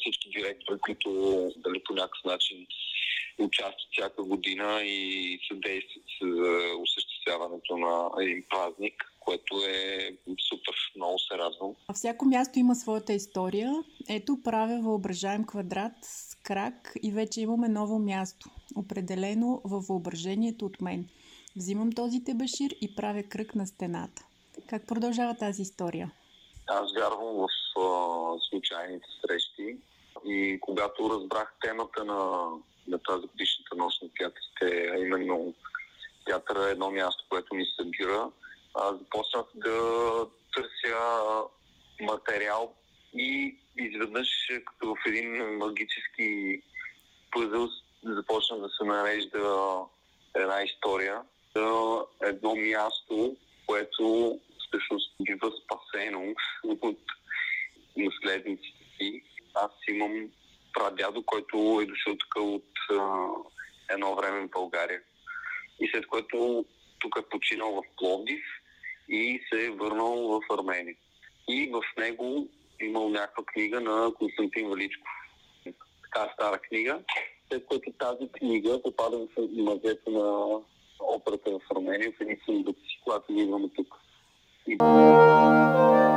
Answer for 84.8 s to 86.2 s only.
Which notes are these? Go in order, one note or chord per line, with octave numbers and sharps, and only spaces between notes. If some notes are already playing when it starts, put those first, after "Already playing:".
Already playing: D#2 D#3 A#3
A#4
D#2 D#3 A#3
D#2 D#3 A#3 C5
D5